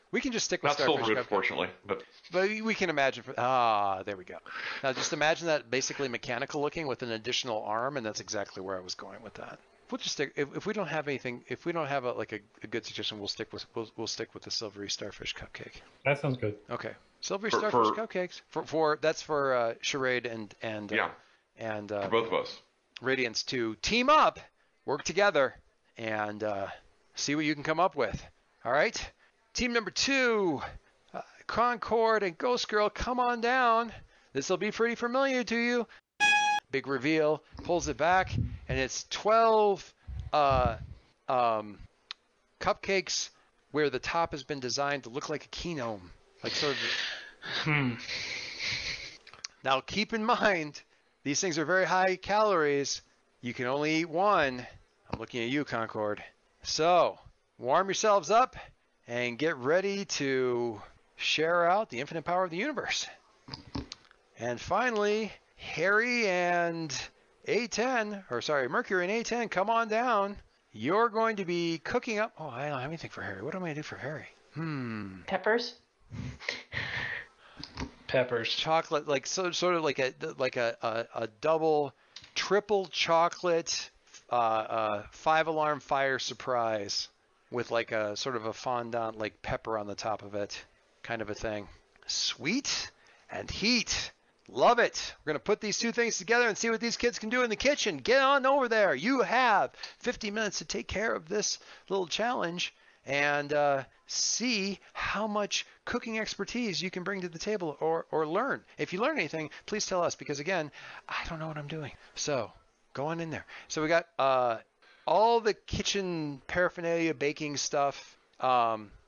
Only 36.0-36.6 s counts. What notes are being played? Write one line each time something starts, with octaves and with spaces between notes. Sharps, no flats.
G#5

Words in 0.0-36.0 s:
We can just stick with Not starfish silver, cupcake. fortunately, but But we can imagine. For, ah, there we go. Now just imagine that basically mechanical looking with an additional arm, and that's exactly where I was going with that. We'll just stick. If, if we don't have anything, if we don't have a, like a, a good suggestion, we'll stick with we'll, we'll stick with the silvery starfish cupcake. That sounds good. Okay, silvery For- starfish for- cupcakes for for that's for uh, charade and and uh, yeah, and uh, for both of us. Radiance to team up, work together, and uh, see what you can come up with. All right, team number two, uh, Concord and Ghost Girl, come on down. This will be pretty familiar to you.